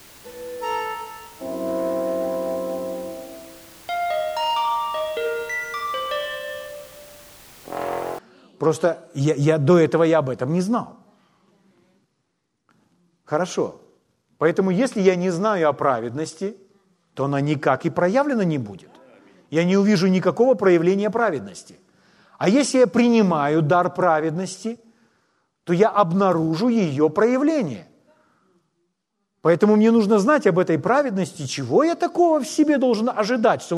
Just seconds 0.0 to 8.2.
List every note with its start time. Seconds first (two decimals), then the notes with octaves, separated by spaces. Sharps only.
0.24 A2 B4 A5
0.61 A4 A#5
1.42 F#2 C4 E4
3.89 F5
4.10 D#5
4.37 A#5
4.56 D6
4.94 D#5
5.17 A#4
5.49 B6
5.74 D6
5.94 C5
6.11 D5
7.67 F1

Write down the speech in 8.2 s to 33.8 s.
Просто я, я, до этого я об этом не знал. Хорошо. Поэтому если я не знаю о праведности, то она никак и проявлена не будет. Я не увижу никакого проявления праведности. А если я принимаю дар праведности, то я обнаружу ее проявление. Поэтому мне нужно знать об этой праведности, чего я такого в себе должен ожидать, что